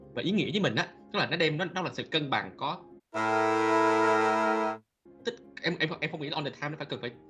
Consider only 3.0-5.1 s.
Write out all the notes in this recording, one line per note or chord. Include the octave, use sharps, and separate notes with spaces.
A2 E4 A#4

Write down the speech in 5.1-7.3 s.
tích, em em em không nghĩ là on the time nó phải cần phải